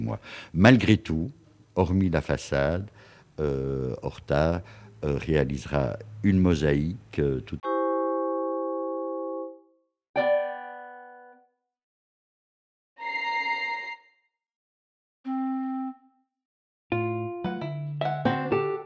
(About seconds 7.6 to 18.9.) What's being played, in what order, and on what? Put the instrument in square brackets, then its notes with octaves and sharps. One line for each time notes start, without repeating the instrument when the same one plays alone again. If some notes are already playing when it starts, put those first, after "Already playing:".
[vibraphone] E4 G4 C5 G#5 C#6
[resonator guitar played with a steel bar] B3 D5 G5
[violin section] A#5 C7
[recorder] C4
[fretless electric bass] A2 [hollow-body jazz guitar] F4
[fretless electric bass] F#3 A3 [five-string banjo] B4 F#5
[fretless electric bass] D3 [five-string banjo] E4
[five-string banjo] G#3 F#5 [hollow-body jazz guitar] E5
[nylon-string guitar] C4 [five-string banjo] D4 F#4 B4
[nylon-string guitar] G4 [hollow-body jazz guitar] A4